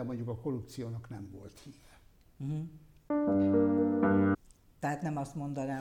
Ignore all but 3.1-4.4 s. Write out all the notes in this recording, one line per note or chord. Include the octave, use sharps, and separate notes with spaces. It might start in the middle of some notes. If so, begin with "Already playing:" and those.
Already playing: D4
G2
A#3
A#3
G2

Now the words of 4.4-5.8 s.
Tehát nem azt mondaná,